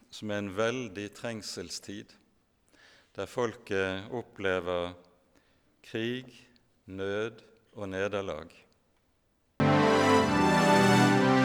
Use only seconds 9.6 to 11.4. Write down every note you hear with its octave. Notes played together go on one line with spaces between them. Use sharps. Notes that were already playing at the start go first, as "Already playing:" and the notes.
Already playing: G2 D3 A3 C4
B5
E2 B2 G3 D4 A5
F#5
C3 G3 C4 G4